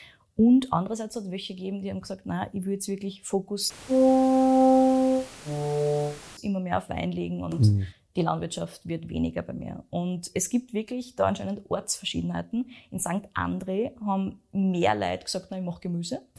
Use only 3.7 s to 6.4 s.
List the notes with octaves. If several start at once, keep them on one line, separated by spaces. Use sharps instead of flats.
C4
D3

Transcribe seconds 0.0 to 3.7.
Und andererseits hat es welche gegeben, die haben gesagt, na, ich will jetzt wirklich Fokus